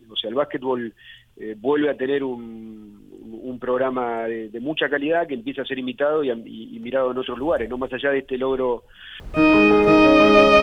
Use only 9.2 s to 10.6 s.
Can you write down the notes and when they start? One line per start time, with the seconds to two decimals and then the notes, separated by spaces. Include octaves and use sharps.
9.36 D#3 D#5
9.53 G#3
9.70 G#4
9.87 D#3 D#5
10.04 C#4
10.20 G#3
10.37 C#4